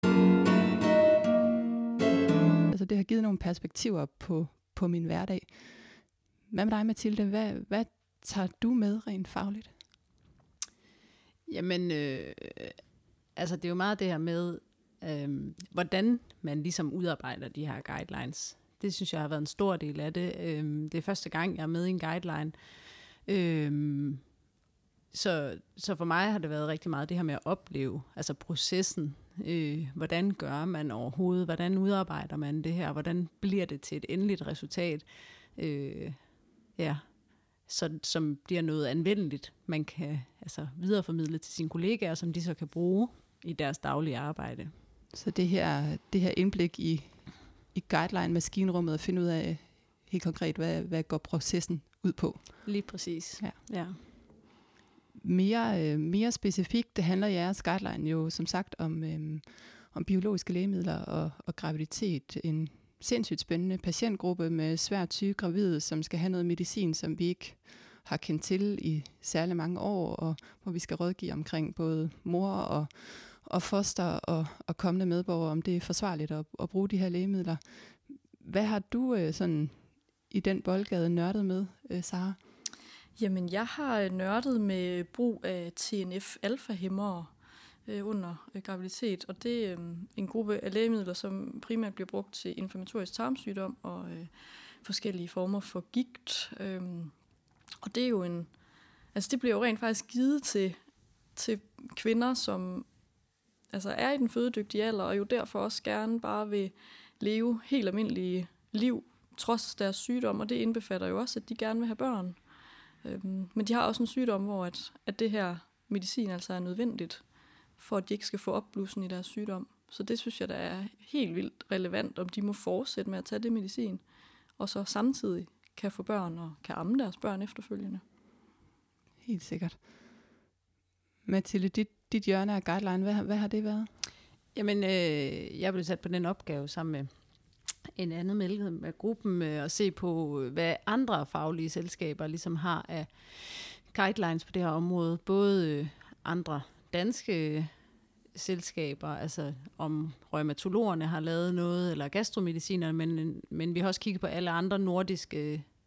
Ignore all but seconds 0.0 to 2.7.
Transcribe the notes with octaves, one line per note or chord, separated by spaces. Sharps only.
F#2 A#3 F4 G#4 B4 A5
A3 D#4 E4 F#4 B4
D#4 E4 F#4 D#5 E5
A#3
C#4 F#4 A4 C5 C#5 E5
E3 G#3 D4 E4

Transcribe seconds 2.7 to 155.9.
Altså, det har givet nogle perspektiver på, på min hverdag. Hvad med dig, Mathilde? Hvad, hvad tager du med rent fagligt? Jamen, øh, altså det er jo meget det her med, øh, hvordan man ligesom udarbejder de her guidelines. Det synes jeg har været en stor del af det. Øh, det er første gang, jeg er med i en guideline. Øh, så, så for mig har det været rigtig meget det her med at opleve, altså processen. Øh, hvordan gør man overhovedet? Hvordan udarbejder man det her? Hvordan bliver det til et endeligt resultat? Øh, ja, så, som bliver noget anvendeligt, man kan altså, videreformidle til sine kollegaer, som de så kan bruge i deres daglige arbejde. Så det her, det her indblik i, i guideline-maskinrummet at finde ud af helt konkret, hvad, hvad går processen ud på? Lige præcis. Ja. ja. Mere, øh, mere specifikt, det handler jeres guideline jo som sagt om, øhm, om biologiske lægemidler og, og graviditet. En sindssygt spændende patientgruppe med svært syge gravide, som skal have noget medicin, som vi ikke har kendt til i særlig mange år, og hvor vi skal rådgive omkring både mor og, og foster og, og kommende medborgere, om det er forsvarligt at, at bruge de her lægemidler. Hvad har du øh, sådan i den boldgade nørdet med, øh, Sara? Jamen, jeg har øh, nørdet med brug af TNF-alfa-hæmmere øh, under øh, graviditet, og det er øh, en gruppe af lægemidler, som primært bliver brugt til inflammatorisk tarmsygdom og øh, forskellige former for gigt. Øh, og det er jo en, altså det bliver jo rent faktisk givet til, til kvinder, som altså er i den fødedygtige alder, og jo derfor også gerne bare vil leve helt almindelige liv, trods deres sygdom, og det indbefatter jo også, at de gerne vil have børn. Øhm, men de har også en sygdom, hvor at, at det her medicin altså er nødvendigt, for at de ikke skal få opblussen i deres sygdom. Så det synes jeg, der er helt vildt relevant, om de må fortsætte med at tage det medicin, og så samtidig kan få børn og kan amme deres børn efterfølgende. Helt sikkert. Mathilde, dit, dit hjørne af guideline, hvad, hvad har det været? Jamen, øh, jeg blev sat på den opgave sammen med en anden medlem af gruppen øh, se på, hvad andre faglige selskaber ligesom har af guidelines på det her område. Både øh, andre danske selskaber, altså om rheumatologerne har lavet noget, eller gastromedicinerne, men, men vi har også kigget på alle andre nordiske